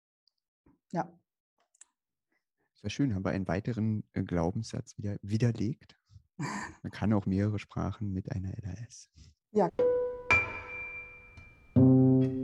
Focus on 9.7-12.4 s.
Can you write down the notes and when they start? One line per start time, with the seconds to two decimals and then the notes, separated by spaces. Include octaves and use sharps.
9.79 B4
10.31 D7
11.76 C3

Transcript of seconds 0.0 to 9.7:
Ja. Sehr schön, haben wir einen weiteren äh, Glaubenssatz wieder widerlegt. Man kann auch mehrere Sprachen mit einer LAS. Ja,